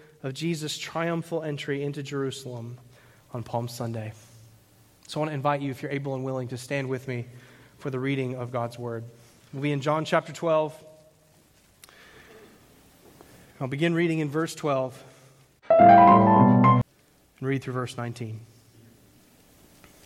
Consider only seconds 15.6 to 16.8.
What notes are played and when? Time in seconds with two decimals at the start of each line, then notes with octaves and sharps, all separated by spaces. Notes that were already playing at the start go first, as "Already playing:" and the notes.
15.70 E5
15.79 A2 G3 F5
15.89 G5
15.98 B5
16.07 A2 G3 C6
16.17 B5
16.27 A5
16.36 B2 G3
16.64 B2 C6